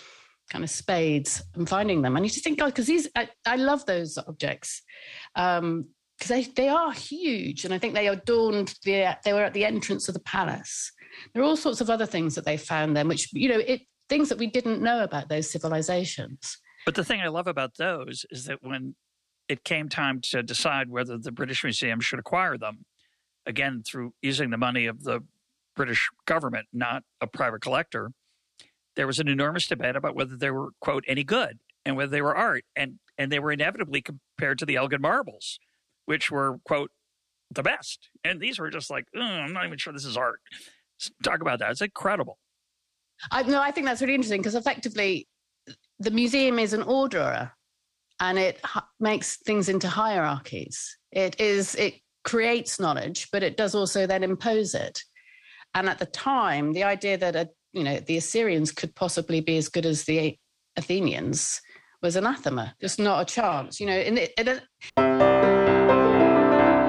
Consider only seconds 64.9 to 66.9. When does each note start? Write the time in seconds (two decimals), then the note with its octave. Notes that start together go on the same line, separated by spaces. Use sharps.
64.97 C3 E5
65.20 C2 D5
65.43 G3
65.66 C2
65.89 C3 C5
66.04 A4
66.13 C2
66.20 E4
66.35 G3 D4
66.52 D4
66.59 C2
66.66 E4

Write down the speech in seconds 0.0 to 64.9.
kind of spades and finding them. And you just think, God, because these I, I love those objects. Um, because they, they are huge, and I think they adorned the. They were at the entrance of the palace. There are all sorts of other things that they found then, which you know, it things that we didn't know about those civilizations. But the thing I love about those is that when it came time to decide whether the British Museum should acquire them, again, through using the money of the British government, not a private collector, there was an enormous debate about whether they were, quote, any good and whether they were art. And, and they were inevitably compared to the Elgin marbles, which were, quote, the best. And these were just like, I'm not even sure this is art. Talk about that. It's incredible. I no, I think that's really interesting because effectively, the museum is an orderer, and it makes things into hierarchies. It is it creates knowledge, but it does also then impose it. And at the time, the idea that a, you know the Assyrians could possibly be as good as the Athenians was anathema. Just not a chance. You know, and it, it,